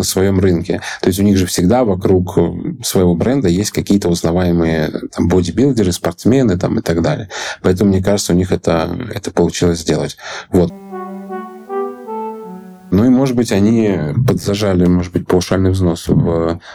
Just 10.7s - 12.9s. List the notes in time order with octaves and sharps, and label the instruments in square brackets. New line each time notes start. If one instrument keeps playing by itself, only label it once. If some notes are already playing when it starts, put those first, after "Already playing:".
Already playing: [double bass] G3
[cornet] F#4
[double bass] A3 [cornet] F#4
[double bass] B3 [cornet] G4
[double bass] A3 [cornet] A4
[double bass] F#3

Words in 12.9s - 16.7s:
Ну и, может быть, они подзажали, может быть, паушальный взнос в